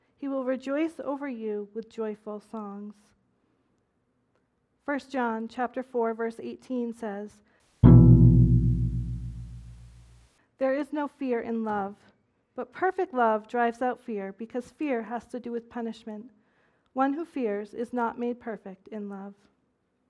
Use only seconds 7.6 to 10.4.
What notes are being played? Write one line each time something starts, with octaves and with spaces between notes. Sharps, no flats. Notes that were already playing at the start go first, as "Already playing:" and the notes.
A#1 B2 D3 E3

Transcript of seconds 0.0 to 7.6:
He will rejoice over you with joyful songs. 1 John chapter 4 verse 18 says,